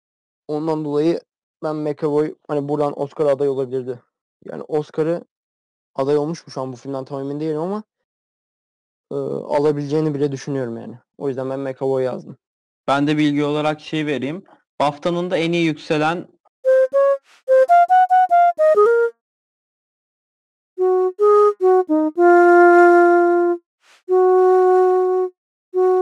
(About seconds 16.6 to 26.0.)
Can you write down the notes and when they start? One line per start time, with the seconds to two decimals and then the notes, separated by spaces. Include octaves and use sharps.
16.65 C5
16.93 C#5
17.49 C5
17.69 F5
17.89 F#5
18.10 F#5
18.30 F5
18.59 D#5
18.76 G#4
18.86 A#4
20.78 F#4
21.19 G#4
21.61 F#4
21.89 D#4
22.17 F4
24.09 F#4
25.74 F#4